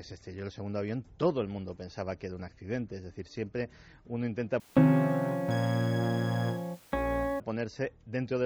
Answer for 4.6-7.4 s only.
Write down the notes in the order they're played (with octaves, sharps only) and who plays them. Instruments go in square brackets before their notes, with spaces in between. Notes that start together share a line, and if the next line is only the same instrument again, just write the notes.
[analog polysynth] C3 [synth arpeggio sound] D#3 C4 [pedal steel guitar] F3 C#4
[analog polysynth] A#2 G#6
[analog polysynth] A#1 [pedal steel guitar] C#4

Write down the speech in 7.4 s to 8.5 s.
ponerse dentro de